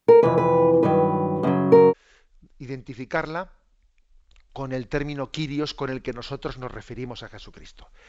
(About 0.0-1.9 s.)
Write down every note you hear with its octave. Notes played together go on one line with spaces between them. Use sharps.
A#4
F2 C3 E3 B4
B4
G2 D#3 F#3 B4
F#2 C#3 F#3
A#4